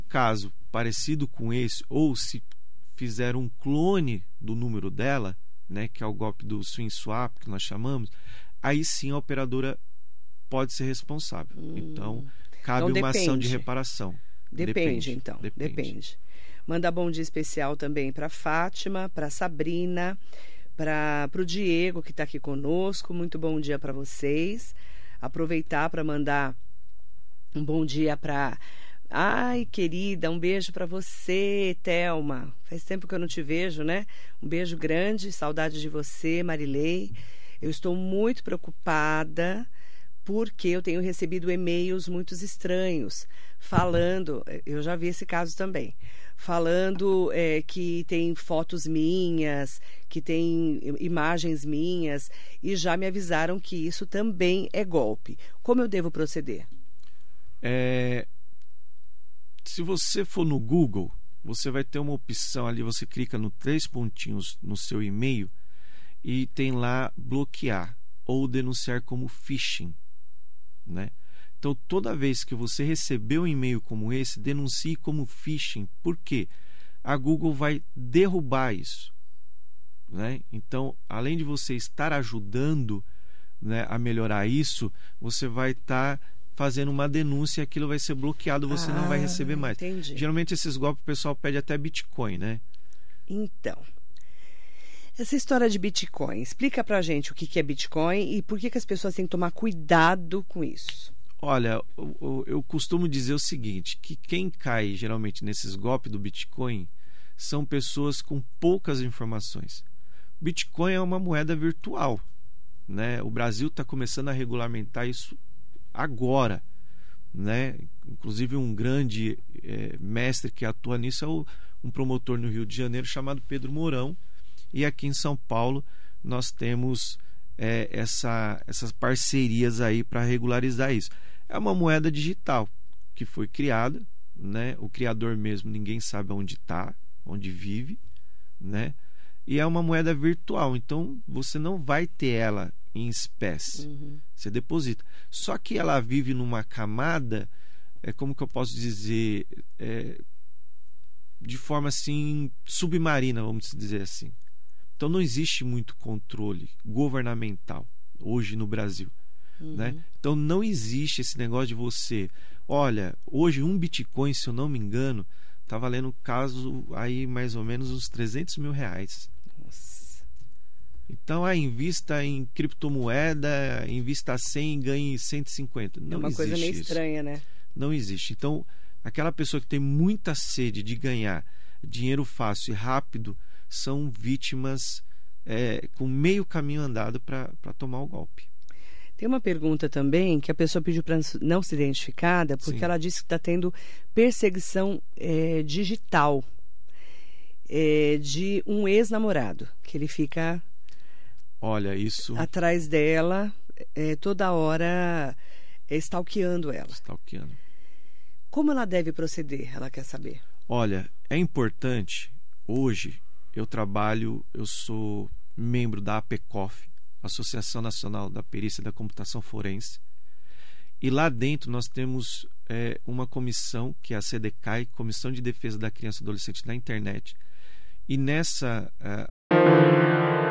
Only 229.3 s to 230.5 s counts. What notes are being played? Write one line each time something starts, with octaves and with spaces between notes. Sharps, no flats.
D#3 F3
D3 E3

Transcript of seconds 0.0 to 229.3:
caso parecido com esse, ou se fizer um clone do número dela, né, que é o golpe do swing swap que nós chamamos, aí sim a operadora pode ser responsável. Então, cabe Então, uma ação de depende. reparação. Depende, então. Depende. Manda bom dia especial também para Fátima, para Sabrina, para o Diego, que está aqui conosco. Muito bom dia para vocês. Aproveitar para mandar um bom dia para. Ai, querida, um beijo para você, Thelma. Faz tempo que eu não te vejo, né? Um beijo grande, saudade de você, Marilei. Eu estou muito preocupada porque eu tenho recebido e-mails muito estranhos falando, eu já vi esse caso também, falando é, que tem fotos minhas, que tem imagens minhas e já me avisaram que isso também é golpe. Como eu devo proceder? É, se você for no Google, você vai ter uma opção ali, você clica no três pontinhos no seu e-mail e tem lá bloquear ou denunciar como phishing, né? Então, toda vez que você receber um e-mail como esse, denuncie como phishing. Por quê? A Google vai derrubar isso. Né? Então, além de você estar ajudando né, a melhorar isso, você vai estar fazendo uma denúncia aquilo vai ser bloqueado, você ah, não vai receber mais. Entendi. Geralmente esses golpes o pessoal pede até Bitcoin, né? Então, essa história de Bitcoin, explica pra gente o que é Bitcoin e por que, que as pessoas têm que tomar cuidado com isso. Olha, eu, eu costumo dizer o seguinte, que quem cai geralmente nesses golpes do Bitcoin são pessoas com poucas informações. Bitcoin é uma moeda virtual, né? O Brasil está começando a regulamentar isso agora, né? Inclusive um grande é, mestre que atua nisso é o, um promotor no Rio de Janeiro chamado Pedro Mourão e aqui em São Paulo nós temos é, essa, essas parcerias aí para regularizar isso. É uma moeda digital que foi criada, né? O criador mesmo ninguém sabe onde está, onde vive, né? E é uma moeda virtual, então você não vai ter ela em espécie. Uhum. Você deposita. Só que ela vive numa camada, é como que eu posso dizer, é, de forma assim submarina, vamos dizer assim. Então não existe muito controle governamental hoje no Brasil. Uhum. Né? Então não existe esse negócio de você. Olha, hoje um Bitcoin, se eu não me engano, está valendo caso aí mais ou menos uns 300 mil reais. Nossa. Então, ah, invista em criptomoeda, invista 100 e ganhe 150. Não é uma existe coisa meio isso. estranha, né? Não existe. Então, aquela pessoa que tem muita sede de ganhar dinheiro fácil e rápido são vítimas é, com meio caminho andado para tomar o golpe. Tem uma pergunta também que a pessoa pediu para não ser identificada porque Sim. ela disse que está tendo perseguição é, digital. é, de um ex-namorado, que ele fica Olha, isso. atrás dela é, toda hora é, stalkeando ela. Stalkeando. Como ela deve proceder? Ela quer saber. Olha, é importante. Hoje eu trabalho, eu sou membro da APECOF, Associação Nacional da Perícia da Computação Forense. E lá dentro nós temos é, uma comissão, que é a CDCAI, Comissão de Defesa da Criança e Adolescente na Internet. E nessa uh,